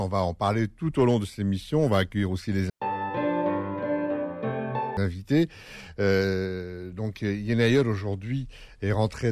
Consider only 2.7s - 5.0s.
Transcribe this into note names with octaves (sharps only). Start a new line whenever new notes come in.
G2 A5
F3 D4
G2
F3 D4
F2
C3 A3
A5